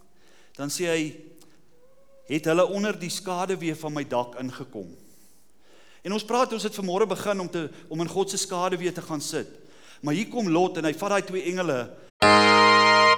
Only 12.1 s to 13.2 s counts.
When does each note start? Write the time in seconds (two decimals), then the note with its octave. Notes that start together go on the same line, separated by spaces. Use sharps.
12.22 G#2 A#4 D#5 C6